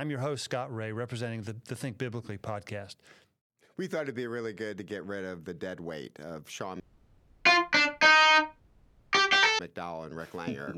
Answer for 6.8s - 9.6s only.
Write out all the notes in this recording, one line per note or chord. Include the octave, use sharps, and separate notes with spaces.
F4
D4
D#4
G4
G4
A4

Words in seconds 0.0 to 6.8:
I'm your host, Scott Rae, representing the, the Think Biblically podcast we thought it'd be really good to get rid of the dead weight of Sean